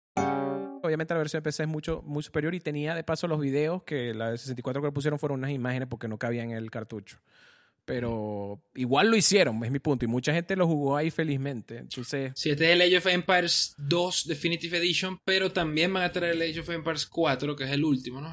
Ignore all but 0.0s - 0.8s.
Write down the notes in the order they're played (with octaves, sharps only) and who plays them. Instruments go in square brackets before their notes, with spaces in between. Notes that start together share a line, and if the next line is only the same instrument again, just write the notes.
[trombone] C#3 [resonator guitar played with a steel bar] G3 [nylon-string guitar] C#4 G4 [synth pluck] F#5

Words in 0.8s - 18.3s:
Obviamente la versión de PC es mucho, muy superior y tenía de paso los videos que la de 64 que le pusieron fueron unas imágenes porque no cabían en el cartucho. Pero igual lo hicieron, es mi punto. Y mucha gente lo jugó ahí felizmente. Entonces... Sí, este es el Age of Empires 2 Definitive Edition, pero también van a traer el Age of Empires 4, que es el último, ¿no?